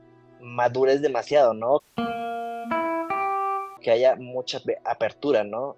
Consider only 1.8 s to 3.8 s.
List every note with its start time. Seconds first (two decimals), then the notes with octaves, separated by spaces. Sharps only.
1.98 A#3
2.71 E4
3.10 G4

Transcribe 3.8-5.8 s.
Que haya mucha apertura, ¿no?